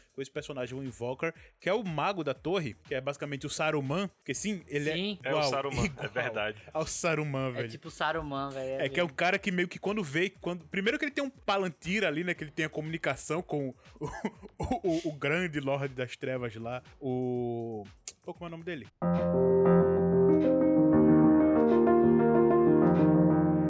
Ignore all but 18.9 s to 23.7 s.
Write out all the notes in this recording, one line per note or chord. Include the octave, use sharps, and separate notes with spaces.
F2
F2
C3
C3
F2
F2
F2
C3
D#4
C4
D#4
D#3
D#2
D#3
D#3
D#4
A#3
F4
F4
D#2
A#3
F4
F4
D#3
F2
D#3
F2
F2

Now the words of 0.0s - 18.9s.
com esse personagem, o Invoker, que é o mago da torre, que é basicamente o Saruman, porque sim, ele é sim. é igual, é o Saruman, é verdade. Ao Saruman, é velho. É tipo o Saruman, velho. É, é que é um cara que meio que quando vê, quando primeiro que ele tem um palantir ali, né, que ele tem a comunicação com o, o, o, o grande Lorde das Trevas lá, o qual como é o nome dele?